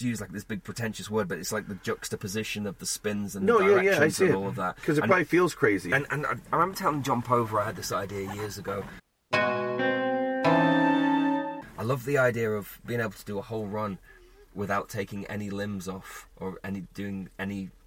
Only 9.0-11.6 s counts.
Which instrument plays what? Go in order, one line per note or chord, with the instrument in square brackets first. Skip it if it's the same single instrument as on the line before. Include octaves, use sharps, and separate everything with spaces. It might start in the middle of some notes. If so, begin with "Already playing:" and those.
[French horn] B2 [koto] G#3 F#4 G#5
[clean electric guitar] C4
[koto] E3 F4 [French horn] C#4 [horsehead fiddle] D#4 A5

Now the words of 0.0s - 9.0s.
to use like this big pretentious word, but it's like the juxtaposition of the spins and no, the yeah, directions yeah, I see and it all of that. because it And- probably feels crazy. and, and I, I remember telling John Pover I had this idea years ago.